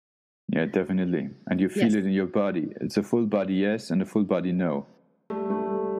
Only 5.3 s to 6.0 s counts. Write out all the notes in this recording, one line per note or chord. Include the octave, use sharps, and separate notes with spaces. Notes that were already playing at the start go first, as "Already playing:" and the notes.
Already playing: G3 A3
A3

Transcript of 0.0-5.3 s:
Yeah, definitely. And you feel Yes. it in your body. It's a full body yes and a full body no.